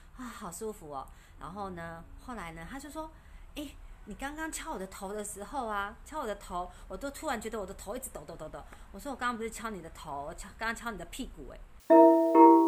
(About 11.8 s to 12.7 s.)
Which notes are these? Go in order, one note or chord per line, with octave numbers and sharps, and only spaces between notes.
E4 A#4 E5
E4 G4 A#4